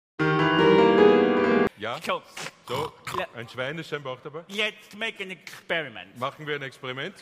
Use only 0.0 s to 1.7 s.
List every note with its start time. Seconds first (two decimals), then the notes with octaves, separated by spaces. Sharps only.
0.20 D#3 G4
0.39 E3
0.59 G3 A#4
0.78 A#3
0.98 B3 G#4
1.36 B3 G4
1.44 A#3
1.51 G#3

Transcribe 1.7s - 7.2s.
Ja. So, So, ein Schwein ist scheinbar auch dabei. let's make an experiment. Machen wir ein Experiment.